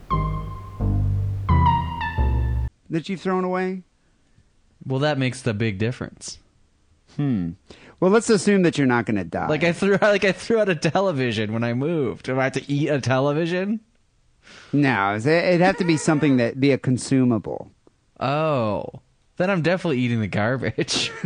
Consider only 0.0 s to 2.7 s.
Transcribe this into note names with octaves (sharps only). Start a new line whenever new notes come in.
G#1 G2 D#3 C6
G1 G2 D3
E2 C3 E3 B5
A#5
A5
C2 A#2